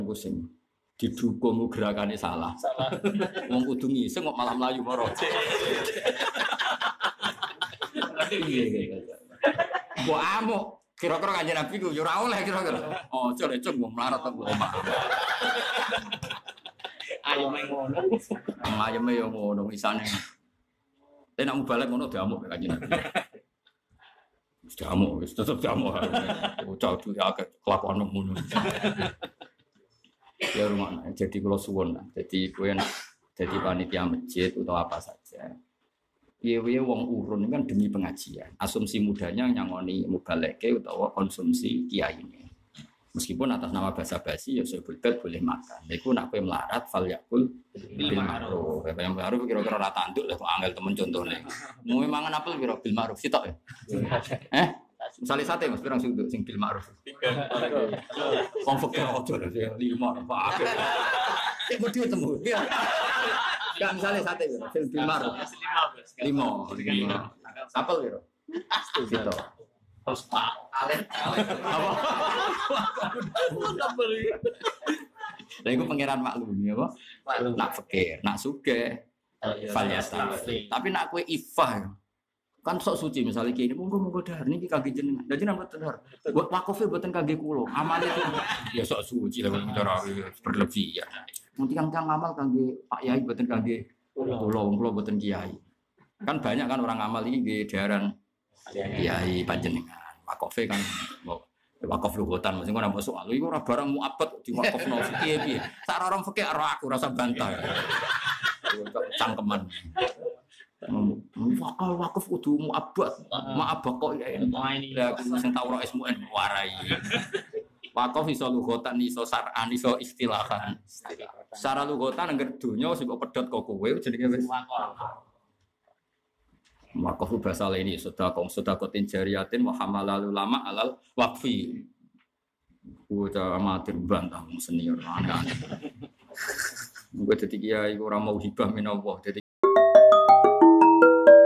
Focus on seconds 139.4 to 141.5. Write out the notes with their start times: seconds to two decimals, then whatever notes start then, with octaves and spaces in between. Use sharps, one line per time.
139.63 G4
139.76 E5
139.95 D#5
140.12 D#6
140.29 G5
140.44 G#4
140.61 E4
140.81 A#5
141.02 B4
141.27 D5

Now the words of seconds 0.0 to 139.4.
pusing. Didukung gerakannya salah. Salah. Wong kudu ngiseng kok malah melayu moro. Iya, iya, iya. Mbok amuk. Kira-kira kanjeng Nabi ku yo ora oleh kira-kira. Oh, jare cung wong melarat aku omah. Main ngono. Ayeme yo ngono isane. Tapi nak balik ngono diamuk kanjeng Nabi. Diamuk, wis tetep diamuk. Bocah dhewe akeh kelakuan ngono. Ya rumah, jadi kalau suwon lah. Jadi kue nak jadi panitia masjid atau apa saja. Piye wong urun kan demi pengajian. Asumsi mudanya nyangoni mubaleke utawa konsumsi kiai ini. Meskipun atas nama bahasa basi ya sebutkan boleh makan. Iku nak kue melarat fal yakul bil ma'ruf. Kayak yang baru kira-kira rata anduk lah kok angel temen contohnya. Mau mangan apel kira bil ma'ruf sitok ya. Eh? Misalnya sate mas, pirang sudut sing bil ma'ruf. Wong fakir ojo lima apa. Ya mau dia temu. Ya. Enggak misalnya sate ya, bil ma'ruf. Lima, lima. Apel kira. Sitok. Terus Pak Alen. Apa? Lah iku pangeran maklum ya apa? Nak fakir, nak suge, falyasta. Tapi nak kue ifah kan sok suci misalnya kayak ini monggo monggo dahar niki kaki jenengan. Jadi nama dahar. Buat wakofnya buatan kaki kulo. Amal itu ya sok suci lah kalau cara berlebihan. Nanti yang yang amal kaki Pak Yai buatan kaki kulo, kulo buatan Kiai. Kan banyak kan orang amal ini di daerah Kiai panjenengan. Wakofnya kan mau wakaf luhutan mesti ngono masuk alu iku ora barang muabat di wakaf no piye piye. Sak orang fikih ora aku rasa bantah. Cangkeman. Wakaf wakaf kudu muabat. Muabat kok ya. Ini. Aku sing tau ora ismuen warai. Wakaf iso luhutan iso saran iso istilahan. Secara luhutan angger donya sing kok pedhot kok kowe jenenge wis Wakaf bahasa ini sudah kong sudah kotin jariatin Muhammad lalu lama alal wakfi. Gue cah amatir bantah senior aneh. Gue jadi kiai gue mau hibah min. Jadi